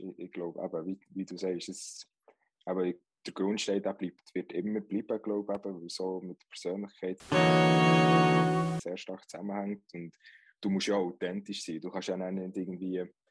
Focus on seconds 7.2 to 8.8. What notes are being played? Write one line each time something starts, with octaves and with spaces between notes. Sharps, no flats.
D3 E3 F#3 A#3 D#4 F#4 C#5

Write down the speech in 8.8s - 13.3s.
sehr stark zusammenhängt. Und du musst ja authentisch sein. Du kannst ja nicht irgendwie